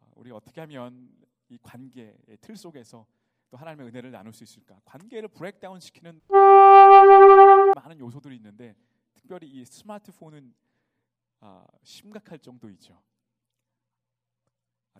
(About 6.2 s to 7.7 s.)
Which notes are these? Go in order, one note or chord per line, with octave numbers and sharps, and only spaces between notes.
G4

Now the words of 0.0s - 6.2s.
우리 어떻게 하면 이 관계의 틀 속에서 또 하나님의 은혜를 나눌 수 있을까? 관계를 브레이크다운 시키는